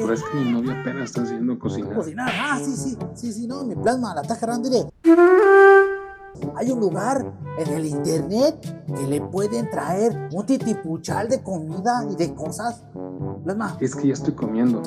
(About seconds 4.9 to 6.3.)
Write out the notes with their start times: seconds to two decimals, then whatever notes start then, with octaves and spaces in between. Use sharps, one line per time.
5.05 E4
5.16 F4
5.27 F#4
5.39 A4
5.43 G4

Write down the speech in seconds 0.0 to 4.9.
Pero es que mi novia apenas está haciendo cocinar. Cocinar, ah, sí, sí, sí, sí, no, mi plasma, la está agarrando,